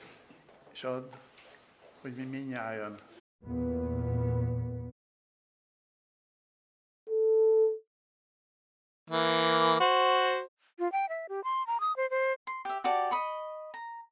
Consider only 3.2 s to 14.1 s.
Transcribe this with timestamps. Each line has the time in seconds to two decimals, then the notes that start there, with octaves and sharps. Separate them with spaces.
3.43 E2 A#2 B3
7.09 A4
9.10 E3 A#3
9.80 F#4 C5
10.79 F4
10.92 G5
11.09 E5
11.29 G4
11.44 C6
11.67 A#5
11.80 D#6
11.97 C5
12.10 C5
12.47 C6
12.65 G4 E5
12.84 F#4 G4 D5 A5
13.11 D#5 B5 C#6
13.74 A#5